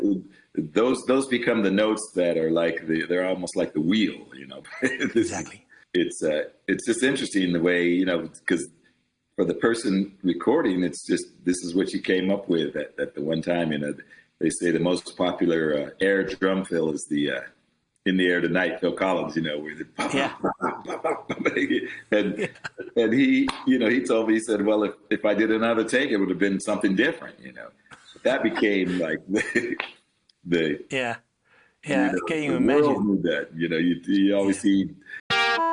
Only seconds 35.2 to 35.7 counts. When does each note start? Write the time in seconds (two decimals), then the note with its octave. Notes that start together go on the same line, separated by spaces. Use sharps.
35.31 A#3 G4
35.57 E4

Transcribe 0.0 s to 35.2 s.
It, those those become the notes that are like the they're almost like the wheel, you know. Exactly. It's uh, it's just interesting the way you know because for the person recording, it's just this is what you came up with at, at the one time. You know, they say the most popular uh, air drum fill is the uh, "In the Air Tonight" Phil Collins. You know, where the Yeah. and and he, you know, he told me he said, "Well, if if I did another take, it would have been something different." You know, but that became like the the Yeah. Yeah. you know, Can you imagine? that. You know, you you always see